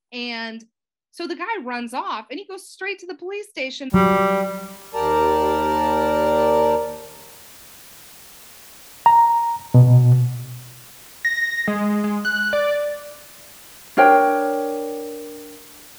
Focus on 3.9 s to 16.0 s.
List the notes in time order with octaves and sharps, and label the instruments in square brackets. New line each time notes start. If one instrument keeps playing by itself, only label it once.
[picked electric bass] F#3 [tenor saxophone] G3
[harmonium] D#2 G4 A#4 D5 A5 A#5
[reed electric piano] A#5
B2
[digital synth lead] A#6
G#3
G#3
F#6
D5
[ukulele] D4 A#4 C#5 G5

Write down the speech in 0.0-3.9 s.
And so the guy runs off and he goes straight to the police station.